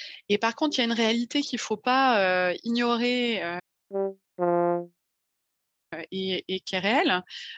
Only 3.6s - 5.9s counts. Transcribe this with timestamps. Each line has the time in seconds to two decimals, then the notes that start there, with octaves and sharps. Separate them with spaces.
3.93 G3
4.39 F3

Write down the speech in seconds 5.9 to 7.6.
et, qui est réelle,